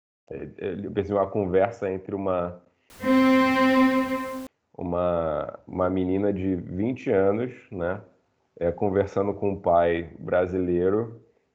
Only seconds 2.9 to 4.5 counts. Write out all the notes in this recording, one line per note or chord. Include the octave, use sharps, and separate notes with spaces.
C4